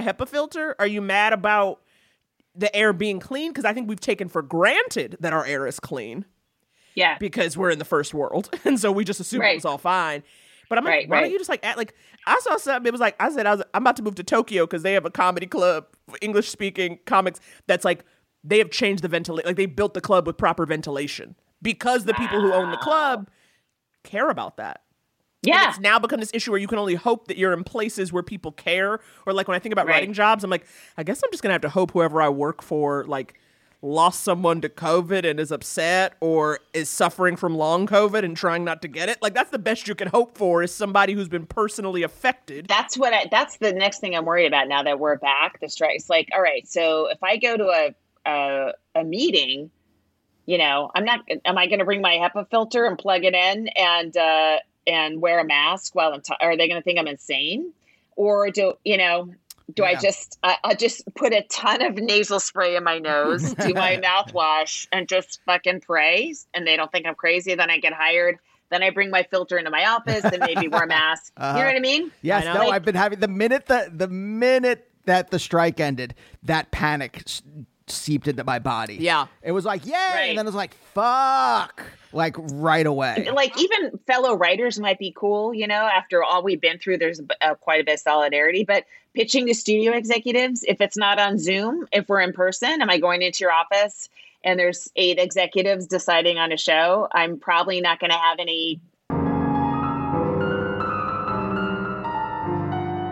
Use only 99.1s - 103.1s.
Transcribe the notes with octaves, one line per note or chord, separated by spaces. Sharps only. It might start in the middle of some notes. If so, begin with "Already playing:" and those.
Already playing: F1 E2 C#3 F#3 A#3
G#5
G#5
G#5
A#5
D#6
E6
G#1 G2 E3 G3 B3
F6
F#6
F6
E6
D#6
D6
E6
D#6
B1 B2 G3 E6
E6
F6
E6
A#5
A5
G2 D3 F3
F#5